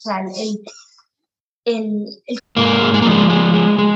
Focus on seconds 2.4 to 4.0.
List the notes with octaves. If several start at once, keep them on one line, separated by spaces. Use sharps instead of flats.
G#2 A#3
G#3
G#3
A#3
F3
G#3
G#3
G#3
G#3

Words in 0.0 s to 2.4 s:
O sea, el, el, el,